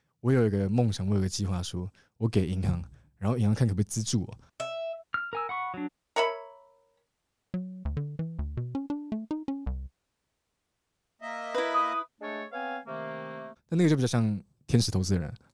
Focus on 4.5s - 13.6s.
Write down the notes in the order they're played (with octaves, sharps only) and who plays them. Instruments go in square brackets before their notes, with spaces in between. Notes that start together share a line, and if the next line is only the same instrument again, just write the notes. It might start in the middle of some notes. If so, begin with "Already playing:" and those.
[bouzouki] E5
[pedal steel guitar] F6
A#4 G#5 E6
F#5 B5 C#6
F#3 D4
[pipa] A#4 C#5 E5 B5
[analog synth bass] F#3
D2
D3
E3
D2
B2
C#4
D4
A3
D#4
C#4
C2
[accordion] A#3 D#5 E5
[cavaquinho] E4 B4
[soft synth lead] D#6
[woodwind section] G#3 A3 D4 A4 C#5
B3 C4 C#5 F5 G#5
C3 D#3 A3 A#3